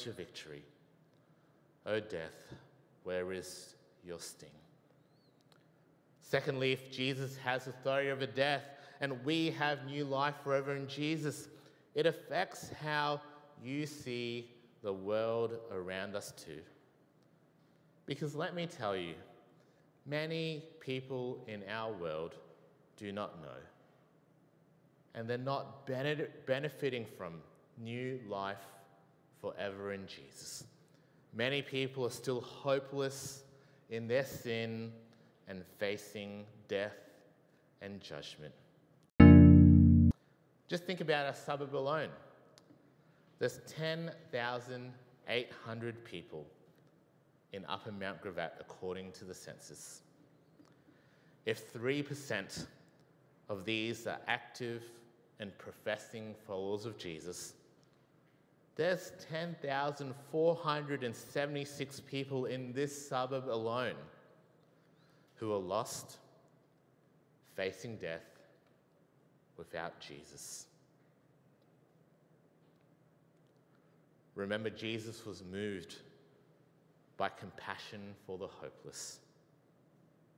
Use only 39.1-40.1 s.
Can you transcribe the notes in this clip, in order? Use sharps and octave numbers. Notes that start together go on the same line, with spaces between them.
F2 C#3 F3 A#3 D4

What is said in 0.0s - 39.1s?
your victory? O death, where is your sting? Secondly, if Jesus has authority over death and we have new life forever in Jesus, it affects how you see the world around us too. Because let me tell you, many people in our world do not know. And they're not benefiting from new life forever in Jesus. Many people are still hopeless in their sin and facing death and judgment.